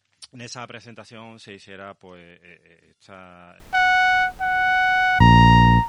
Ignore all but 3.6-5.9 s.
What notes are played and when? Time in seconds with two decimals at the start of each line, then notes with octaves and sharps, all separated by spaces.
3.74 F#5
4.41 F#5
5.21 A#1 A#5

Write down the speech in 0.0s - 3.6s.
en esa presentación se hiciera pues este